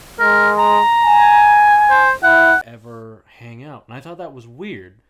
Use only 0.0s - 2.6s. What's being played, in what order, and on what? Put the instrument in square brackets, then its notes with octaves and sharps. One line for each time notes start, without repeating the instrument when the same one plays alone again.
[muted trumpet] G#3 [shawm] A#4
[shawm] A#5
[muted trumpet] G#5
[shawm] C5
[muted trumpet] E4 [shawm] F#5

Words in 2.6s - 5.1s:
ever hang out, and I thought that was weird.